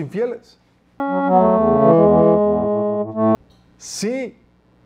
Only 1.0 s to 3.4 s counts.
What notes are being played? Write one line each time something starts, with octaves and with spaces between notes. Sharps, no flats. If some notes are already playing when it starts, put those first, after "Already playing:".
Already playing: C#4
F#3
F#3
B3
E2 A3
E2
C#3
E3
E2 G#3
E3
E2
E2
A2
A2
A2
A2
A2 A3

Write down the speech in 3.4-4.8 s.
Sí,